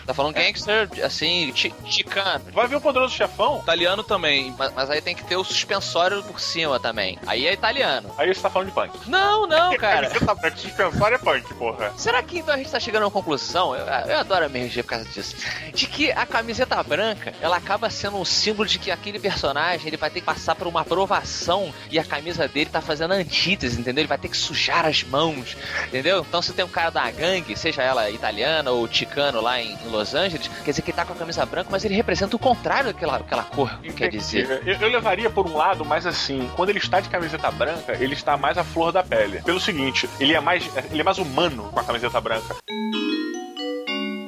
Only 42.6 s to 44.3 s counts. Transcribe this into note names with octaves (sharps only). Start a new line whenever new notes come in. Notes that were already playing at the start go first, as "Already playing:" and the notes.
A3 G#4
B3 C4 D4 D#4 F4 G#4
F4 A#4
F#5
D4 B4
G#3 C#4 F#4 D5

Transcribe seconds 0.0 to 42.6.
Tá falando gangster, assim, chi- chicano. Vai ver o Poderoso Chefão? Italiano também. Mas, mas aí tem que ter o suspensório por cima também. Aí é italiano. Aí você tá falando de punk. Não, não, cara. Camiseta branca, suspensório é punk, porra. Será que então a gente tá chegando a uma conclusão? Eu, eu adoro a MRG por causa disso. De que a camiseta branca, ela acaba sendo um símbolo de que aquele personagem ele vai ter que passar por uma aprovação e a camisa dele tá fazendo antítese, entendeu? Ele vai vai ter que sujar as mãos, entendeu? Então se tem um cara da gangue, seja ela italiana ou ticano lá em, em Los Angeles, quer dizer que ele tá com a camisa branca, mas ele representa o contrário daquela, daquela cor, quer dizer. Eu, eu levaria por um lado, mas assim, quando ele está de camiseta branca, ele está mais à flor da pele. Pelo seguinte, ele é mais, ele é mais humano com a camiseta branca.